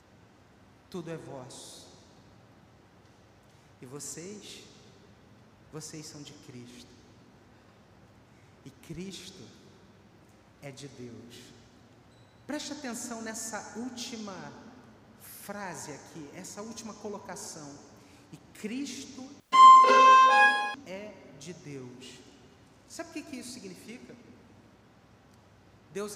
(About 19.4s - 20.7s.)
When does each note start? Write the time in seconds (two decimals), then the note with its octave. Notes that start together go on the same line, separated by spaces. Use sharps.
19.53 C6
19.86 C5
20.31 G#5